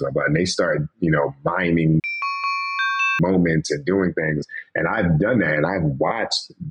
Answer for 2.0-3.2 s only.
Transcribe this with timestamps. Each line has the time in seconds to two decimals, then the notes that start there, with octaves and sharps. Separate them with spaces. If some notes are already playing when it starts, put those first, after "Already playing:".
2.04 D7
2.22 C#6
2.44 C#6
2.79 G6
2.99 E7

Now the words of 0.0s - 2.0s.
And they start, you know, miming